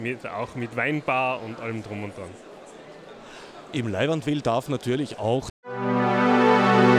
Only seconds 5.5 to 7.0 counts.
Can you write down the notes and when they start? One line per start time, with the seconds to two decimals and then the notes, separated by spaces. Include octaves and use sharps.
5.63 B2 G3 B3 B4
5.93 A4
6.22 F#4